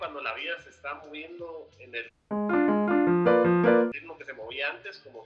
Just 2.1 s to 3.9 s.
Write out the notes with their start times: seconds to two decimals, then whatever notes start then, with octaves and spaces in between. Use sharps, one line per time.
2.31 G#3
2.49 D4 F4
2.68 G#3
2.88 D4 F4
3.07 F3
3.25 A#3 F4 B4 D5
3.44 F3
3.63 A#3 F4 B4 D5